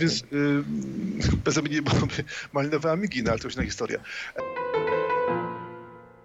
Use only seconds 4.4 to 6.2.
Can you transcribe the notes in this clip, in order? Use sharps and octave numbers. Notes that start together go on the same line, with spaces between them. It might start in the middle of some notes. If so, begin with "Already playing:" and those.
Already playing: C5
B4
A4
B4
C5
B4
A#2 F3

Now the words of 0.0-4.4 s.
Więc, więc y, bez mnie nie byłoby malinowe Amigi, no ale to już inna historia.